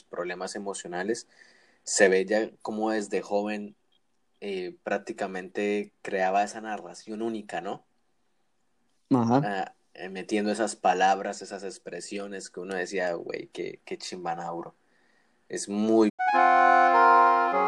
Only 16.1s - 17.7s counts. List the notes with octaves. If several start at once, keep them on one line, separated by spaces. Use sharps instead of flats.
F#5
G#5
C4 F4 F#5
A#4
F#3 C#4 G#4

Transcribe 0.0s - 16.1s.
problemas emocionales. Se ve ya como desde joven eh, prácticamente creaba esa narración única, ¿no? Ajá. Ah, eh, metiendo esas palabras, esas expresiones que uno decía, güey, qué, qué chimba Nauro. Es muy